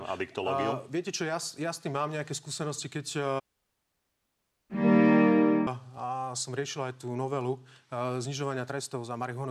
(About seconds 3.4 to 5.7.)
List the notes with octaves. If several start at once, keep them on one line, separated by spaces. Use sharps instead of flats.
D#3 G3 A#3